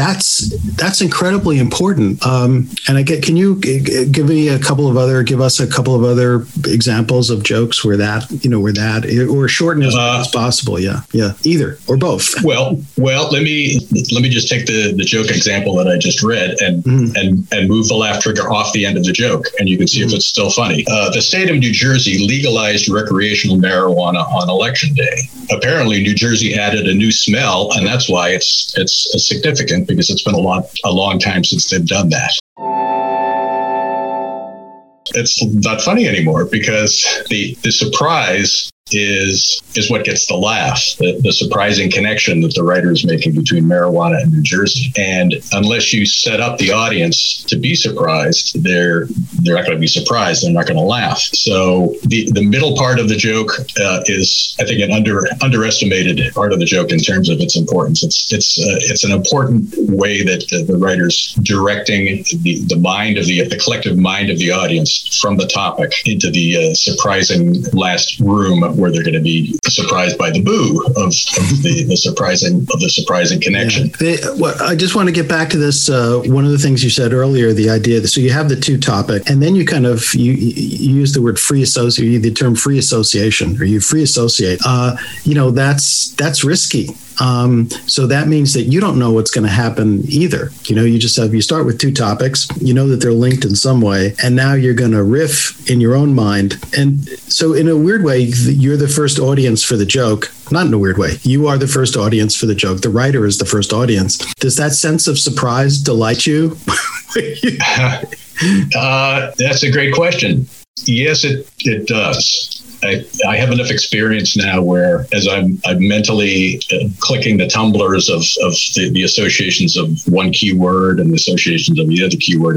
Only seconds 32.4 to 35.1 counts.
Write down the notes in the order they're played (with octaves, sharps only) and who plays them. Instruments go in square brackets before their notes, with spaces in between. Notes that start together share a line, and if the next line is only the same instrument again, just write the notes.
[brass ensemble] A1 G3 C4 C#4 E5 A5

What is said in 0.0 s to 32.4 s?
That's that's incredibly important. Um, and I get, can you g- give me a couple of other, give us a couple of other examples of jokes where that you know where that or shorten as uh, as possible. Yeah, yeah, either or both. Well, well, let me let me just take the the joke example that I just read and mm. and and move the laugh trigger off the end of the joke, and you can see mm. if mm-hmm. it's still funny. Uh, the state of New Jersey legalized recreational marijuana on election day. Apparently, New Jersey added a new smell, and that's why it's it's significant because it's been a lot a long time since they've done that.